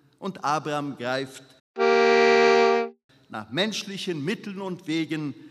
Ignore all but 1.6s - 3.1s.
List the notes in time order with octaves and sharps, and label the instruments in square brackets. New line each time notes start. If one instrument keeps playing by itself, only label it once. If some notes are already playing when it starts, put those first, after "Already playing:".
[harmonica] A#3 G4